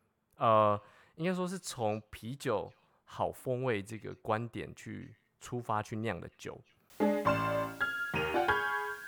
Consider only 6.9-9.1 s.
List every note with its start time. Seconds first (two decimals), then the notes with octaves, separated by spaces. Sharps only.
7.00 G#3 D4 G#4
7.25 A1 D5 C6 F6 E7
7.81 F6 G#6
8.14 D#2 A#4 D#7 F7
8.34 F4 D5 F#5 G5
8.48 G#4 B5 C#6 F6 G6 G#6